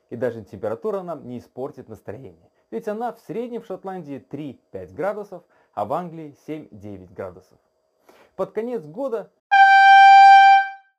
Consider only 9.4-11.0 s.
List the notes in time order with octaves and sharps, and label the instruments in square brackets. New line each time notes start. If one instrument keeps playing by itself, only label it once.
[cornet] G5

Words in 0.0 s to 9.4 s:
И даже температура нам не испортит настроение. Ведь она в среднем в Шотландии 3-5 градусов, а в Англии 7-9 градусов. Под конец года